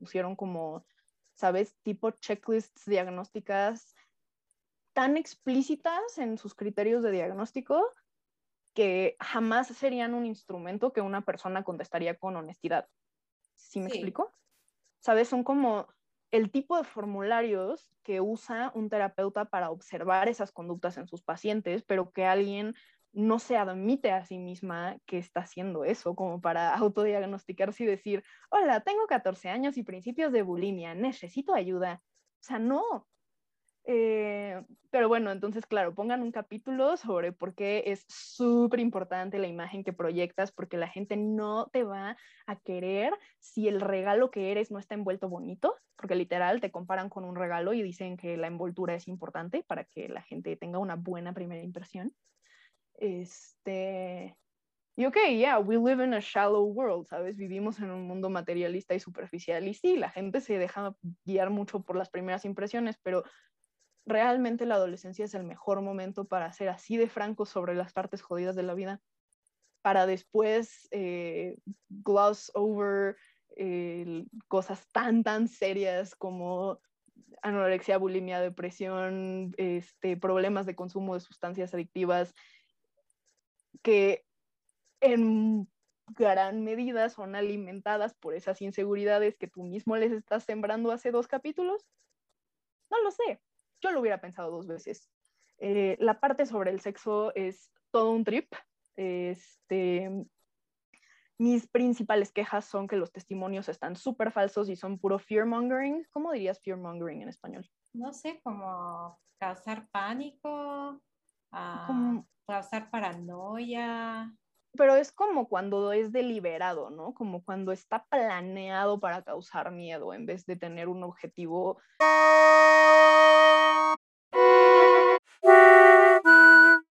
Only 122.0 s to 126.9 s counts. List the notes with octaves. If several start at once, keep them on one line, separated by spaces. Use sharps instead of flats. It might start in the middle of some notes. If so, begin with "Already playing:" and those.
D#4 D#5 C#6
F4 F#4 B4
F#4 G4 E5
E4 F#6